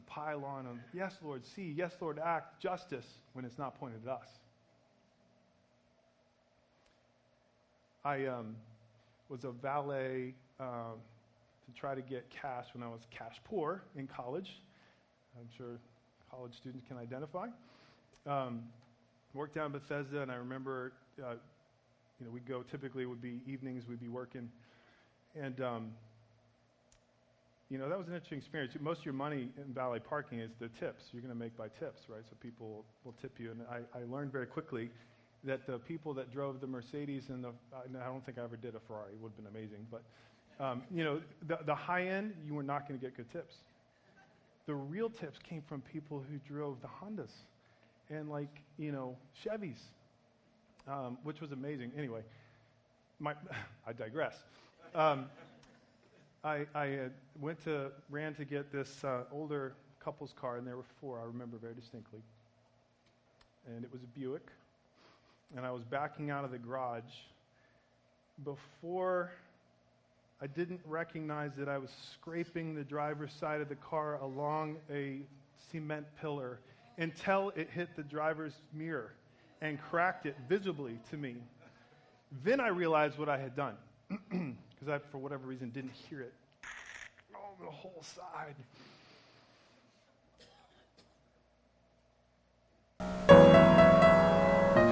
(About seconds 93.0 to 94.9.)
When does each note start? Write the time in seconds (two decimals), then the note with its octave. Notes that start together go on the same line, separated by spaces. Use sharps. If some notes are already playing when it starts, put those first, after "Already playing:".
Already playing: B1
93.29 G#1 F#2 E3 B3 C#5
93.54 E5
93.78 E5
94.02 E5
94.76 A#2 D#5